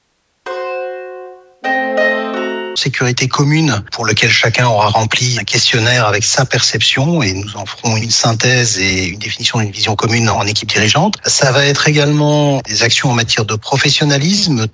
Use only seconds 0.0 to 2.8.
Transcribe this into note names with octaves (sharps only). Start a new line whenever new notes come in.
F#4 C5
A3 C4 C5 D#5 G5
A4 D#5
F#4 A#5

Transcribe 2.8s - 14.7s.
sécurité commune pour lequel chacun aura rempli un questionnaire avec sa perception et nous en ferons une synthèse et une définition d'une vision commune en équipe dirigeante. Ça va être également des actions en matière de professionnalisme,